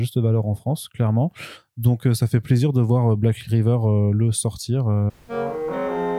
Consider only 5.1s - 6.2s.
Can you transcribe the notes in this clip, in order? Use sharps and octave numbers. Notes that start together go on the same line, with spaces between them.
C#3 F#3 A#3
D#3
F#3 G#3 C4
F3